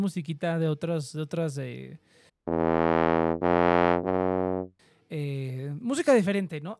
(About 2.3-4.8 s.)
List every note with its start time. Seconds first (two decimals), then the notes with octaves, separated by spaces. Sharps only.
2.48 E2
3.42 F2
4.04 F#2